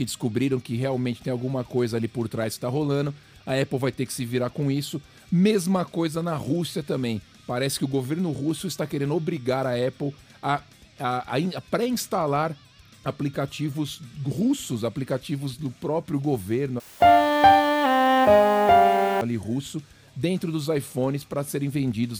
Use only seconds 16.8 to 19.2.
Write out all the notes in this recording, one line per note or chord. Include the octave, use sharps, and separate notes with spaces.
D4 F5
G5
C4
G#3 D#5
G3 F5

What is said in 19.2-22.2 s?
ali russo, dentro dos iPhones para serem vendidos